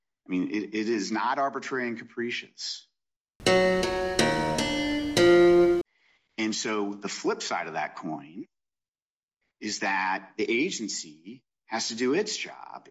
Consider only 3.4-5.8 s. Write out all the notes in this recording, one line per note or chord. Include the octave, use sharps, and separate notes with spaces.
F#3
F#3
D#2
D4
F3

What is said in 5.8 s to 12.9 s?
And so the flip side of that coin is that the agency has to do its job.